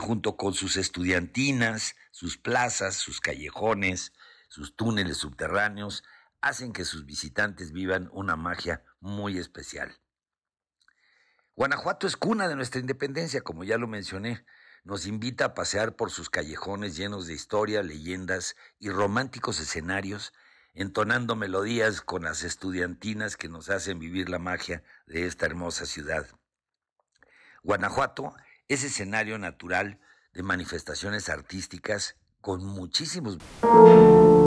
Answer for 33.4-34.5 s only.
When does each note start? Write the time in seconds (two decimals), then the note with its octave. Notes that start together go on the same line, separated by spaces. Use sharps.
33.63 A#3
33.73 F3 A3
33.94 D2
34.17 D2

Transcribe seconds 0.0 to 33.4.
junto con sus estudiantinas, sus plazas, sus callejones, sus túneles subterráneos, hacen que sus visitantes vivan una magia muy especial. Guanajuato es cuna de nuestra independencia, como ya lo mencioné. Nos invita a pasear por sus callejones llenos de historia, leyendas y románticos escenarios entonando melodías con las estudiantinas que nos hacen vivir la magia de esta hermosa ciudad. Guanajuato es escenario natural de manifestaciones artísticas con muchísimos